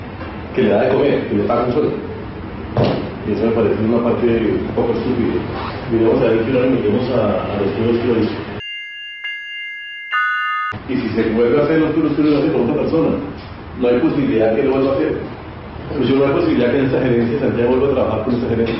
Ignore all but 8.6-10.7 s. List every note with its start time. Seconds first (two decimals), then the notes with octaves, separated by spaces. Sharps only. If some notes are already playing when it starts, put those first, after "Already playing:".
Already playing: G#6 C7 F7
9.24 G#6 C7 F7
10.11 D#6 F#6 A6 C7 F7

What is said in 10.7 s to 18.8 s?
Y si se vuelve a hacer los puros que lo hace con otra persona, no hay posibilidad que lo vuelva a hacer. Pues yo no hay posibilidad que esta gerencia Santiago vuelva a trabajar con esa, gerencia,